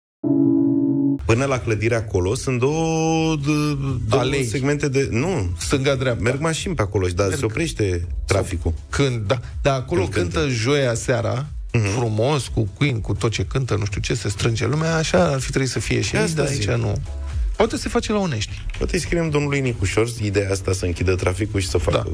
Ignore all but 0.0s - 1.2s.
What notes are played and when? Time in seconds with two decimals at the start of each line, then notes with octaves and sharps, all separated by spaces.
0.23 C#3 D4 E4
0.45 C#3
0.67 C#3
0.88 C#3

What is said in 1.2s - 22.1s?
Până la clădirea acolo sunt două, d- două Alei. segmente de... Nu, Stânga-dreapta. merg mașini pe acolo, dar se oprește traficul. Când, da, da acolo Când cântă, cântă. joia seara, Mhm. frumos, cu Queen, cu tot ce cântă, nu știu ce, se strânge lumea, așa ar fi trebuit să fie și aici, Asta dar aici zic. nu. Poate se face la Onești. Poate scriem domnului Nicușor ideea asta să închidă traficul și să facă...